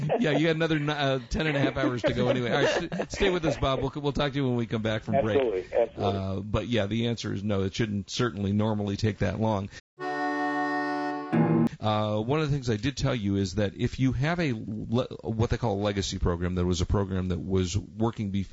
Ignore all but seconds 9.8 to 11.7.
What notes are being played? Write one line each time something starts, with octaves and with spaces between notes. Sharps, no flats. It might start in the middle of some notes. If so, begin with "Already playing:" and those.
D3 F#4
D#2 A#2 E3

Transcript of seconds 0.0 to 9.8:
yeah, you got another uh, ten and a half hours to go anyway. All right, st- stay with us, Bob. We'll, we'll talk to you when we come back from break. Absolutely, absolutely. Uh, but yeah, the answer is no. It shouldn't certainly normally take that long.